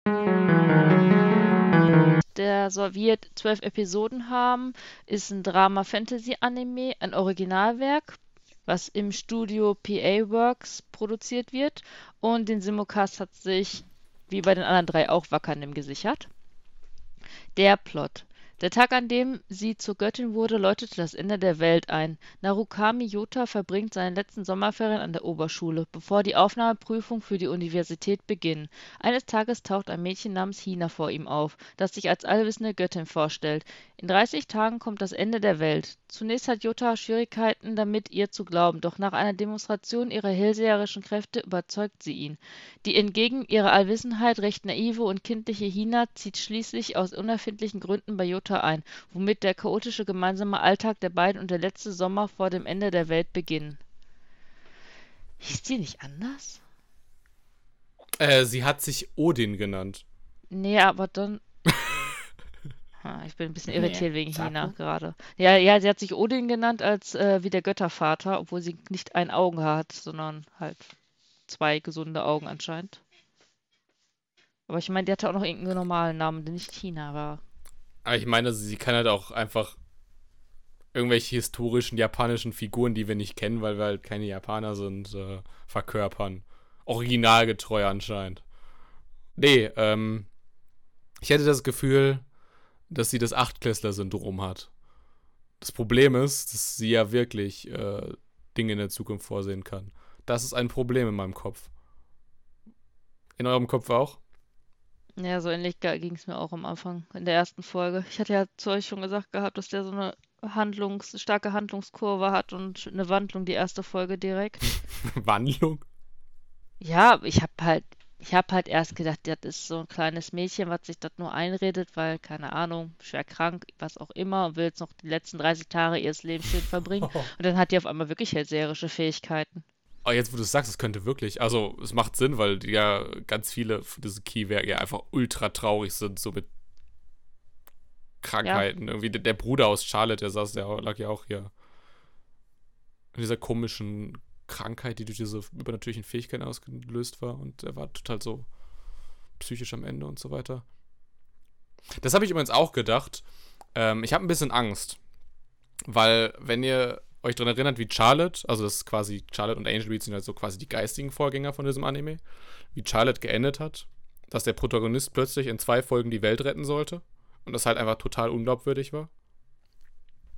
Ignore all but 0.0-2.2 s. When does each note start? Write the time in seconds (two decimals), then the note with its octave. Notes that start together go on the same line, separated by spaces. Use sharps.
0.06 G#3
0.27 F#3
0.48 E3
0.69 D#3
0.90 F#3
1.11 G#3
1.31 A3
1.51 F#3
1.73 E3
1.88 E3
1.93 D#3